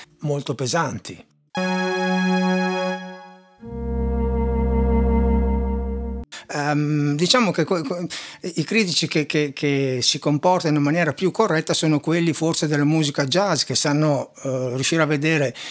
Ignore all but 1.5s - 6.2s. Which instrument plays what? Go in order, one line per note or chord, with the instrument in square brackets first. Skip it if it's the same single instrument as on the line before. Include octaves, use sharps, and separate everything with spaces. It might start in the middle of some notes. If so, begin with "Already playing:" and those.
[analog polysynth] F#3 G#5
[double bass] C2 A#3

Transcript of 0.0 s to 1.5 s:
molto pesanti.